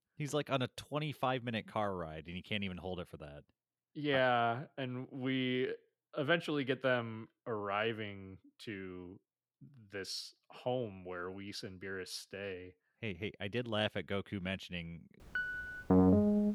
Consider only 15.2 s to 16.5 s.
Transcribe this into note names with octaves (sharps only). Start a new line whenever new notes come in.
F#6
F#2
G#3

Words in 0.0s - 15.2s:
He's like on a 25 minute car ride and he can't even hold it for that. Yeah, and we eventually get them arriving to this home where Whis and Beerus stay. Hey, hey, I did laugh at Goku mentioning